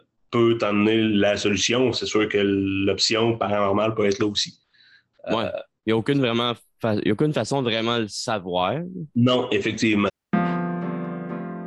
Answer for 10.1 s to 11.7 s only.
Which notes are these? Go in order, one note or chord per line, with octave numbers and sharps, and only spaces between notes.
E2 D3 F3 G3 C4
E2 D3 G3 C4
G2 F3 A3 C4 F4